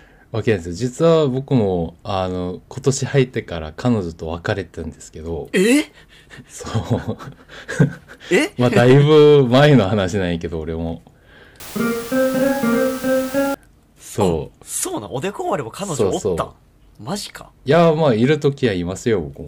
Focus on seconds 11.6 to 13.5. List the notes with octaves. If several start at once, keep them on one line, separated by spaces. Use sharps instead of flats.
G#3
A#3
C4
C4
C#4
A#3
C4
C4
C#4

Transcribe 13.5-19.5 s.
そう。そうなんおでこ丸も彼女おった？そうそマジか。いやまあいる時はいますよ僕も。